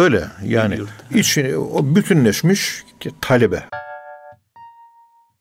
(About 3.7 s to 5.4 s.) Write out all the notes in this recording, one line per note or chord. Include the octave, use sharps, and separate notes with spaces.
D5 F#5 A5 F6 G#6
A#5